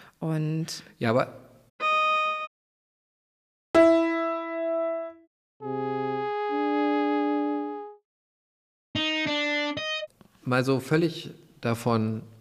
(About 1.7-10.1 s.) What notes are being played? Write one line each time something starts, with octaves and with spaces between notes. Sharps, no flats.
D#5
E4
C3 G#4
D4
D#4
D4
D#5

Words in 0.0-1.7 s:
Und Ja, aber